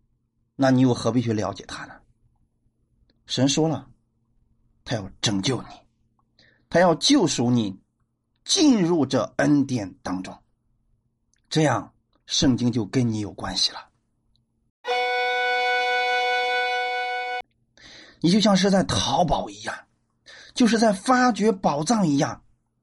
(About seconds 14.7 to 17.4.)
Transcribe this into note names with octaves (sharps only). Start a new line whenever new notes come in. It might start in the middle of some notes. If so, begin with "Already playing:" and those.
B4 F#5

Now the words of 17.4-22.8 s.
你就像是在淘宝一样，就是在发掘宝藏一样，